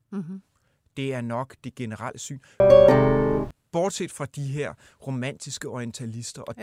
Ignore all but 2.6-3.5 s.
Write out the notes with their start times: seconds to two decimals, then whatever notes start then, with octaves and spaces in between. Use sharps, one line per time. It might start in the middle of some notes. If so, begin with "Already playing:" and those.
Already playing: B2 G3
2.70 C#5
2.88 C3 D#3 G#3 A4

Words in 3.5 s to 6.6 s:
Bortset fra de her romantiske orientalister, og Ja.